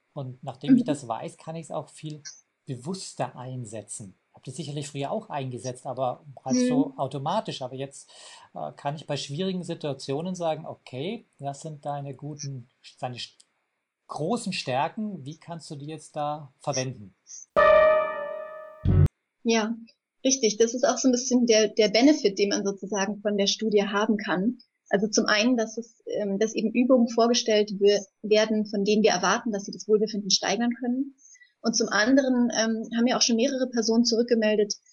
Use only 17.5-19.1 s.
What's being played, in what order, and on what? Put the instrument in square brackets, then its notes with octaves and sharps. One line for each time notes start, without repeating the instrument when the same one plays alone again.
[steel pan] D5 D#5
[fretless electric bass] F#1 D3 F#3